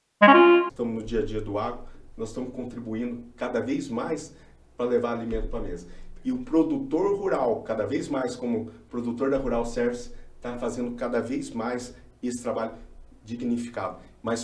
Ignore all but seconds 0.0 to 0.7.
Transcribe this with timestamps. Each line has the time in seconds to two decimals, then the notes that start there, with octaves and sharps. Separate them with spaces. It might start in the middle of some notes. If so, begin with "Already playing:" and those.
0.22 G#3
0.28 C#4
0.34 F4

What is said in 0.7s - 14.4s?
estamos no dia a dia do agro nós estamos contribuindo cada vez mais para levar alimento para a mesa. E o produtor rural, cada vez mais como produtor da Rural Service, está fazendo cada vez mais esse trabalho dignificado, mas